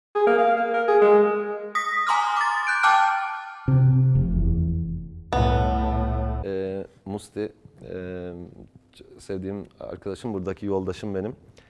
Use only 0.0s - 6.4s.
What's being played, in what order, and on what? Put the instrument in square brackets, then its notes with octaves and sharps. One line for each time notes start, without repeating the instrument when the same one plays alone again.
[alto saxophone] G#4
A#3
F5
A#3
A#4
G#4
G#3
[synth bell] D#6 A#6 B6
G#5 A#5 C6 D6 D#6 F6
D6 A6
F#6 G6 D7
G5 A5 D6 F6 F#6
[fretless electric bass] C3
F1
E2
[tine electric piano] C2 [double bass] A2 [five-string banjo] B3